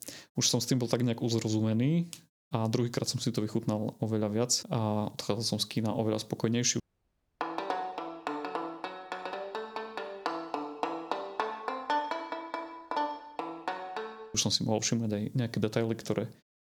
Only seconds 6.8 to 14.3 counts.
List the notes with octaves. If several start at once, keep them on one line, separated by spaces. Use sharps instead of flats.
E3
G3
F#3
E3
D3
F#3
E3
F#3
F#3
F#3
G3
A3
A3
G3
E3
D3
E3
G3
A3
C4
D4
E4
E4
E4
E4
D4
E3
F#3
A3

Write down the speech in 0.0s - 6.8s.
už som s tým bol tak nejak uzrozumený a druhýkrát som si to vychutnal oveľa viac a odchádzal som z kina oveľa spokojnejší,